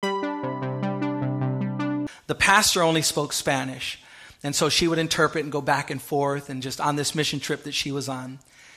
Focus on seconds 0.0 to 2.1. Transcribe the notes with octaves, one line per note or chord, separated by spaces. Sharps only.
G3 B5
D4
C3
C3
G3
D4
C3
C3
G3
D4